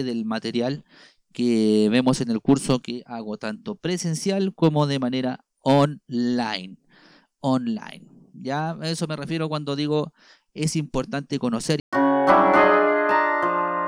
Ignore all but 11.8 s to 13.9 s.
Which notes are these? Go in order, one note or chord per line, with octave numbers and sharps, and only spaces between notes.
C#3 F#4
F#3 G3 D4 E4
D4 F4 G#4 D#5
A5 A#5
F3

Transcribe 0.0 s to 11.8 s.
del material que vemos en el curso que hago tanto presencial como de manera online. Online. Ya a eso me refiero cuando digo es importante conocer,